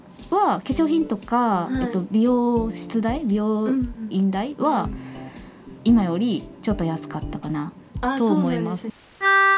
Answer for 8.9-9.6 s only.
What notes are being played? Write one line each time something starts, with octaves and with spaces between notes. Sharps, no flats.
G4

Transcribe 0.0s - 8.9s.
は化粧品とか、はい。えっと、美容室代美容院代は今よりちょっと安かったかなあと思います。